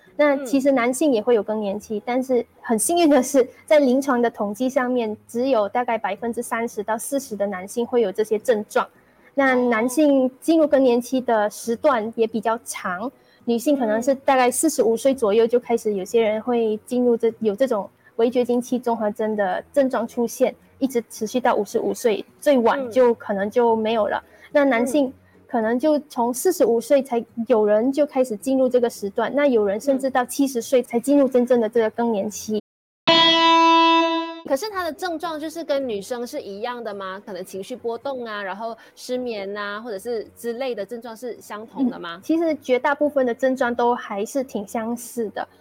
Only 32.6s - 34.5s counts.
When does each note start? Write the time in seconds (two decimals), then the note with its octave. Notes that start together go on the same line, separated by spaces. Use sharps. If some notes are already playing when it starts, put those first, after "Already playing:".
33.09 E4